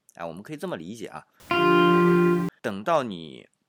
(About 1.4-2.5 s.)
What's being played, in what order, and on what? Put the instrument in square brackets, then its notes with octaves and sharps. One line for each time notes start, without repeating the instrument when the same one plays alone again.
[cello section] D3 F3 G4 [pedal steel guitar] F4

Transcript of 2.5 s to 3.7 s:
等到你